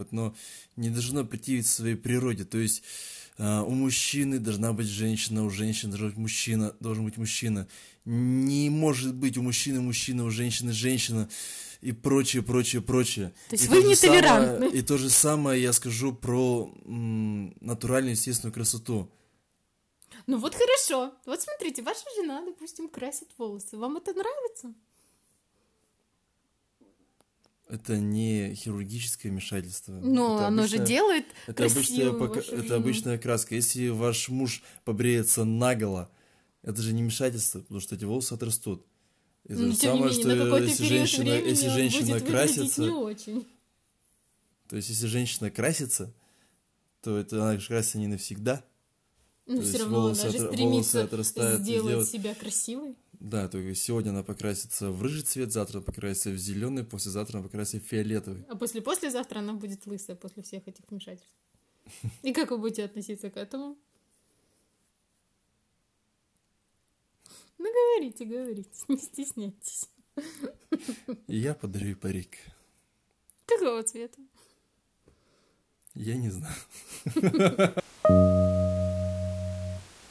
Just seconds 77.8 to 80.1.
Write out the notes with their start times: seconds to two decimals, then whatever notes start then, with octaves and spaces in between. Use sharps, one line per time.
78.05 F#2 D#5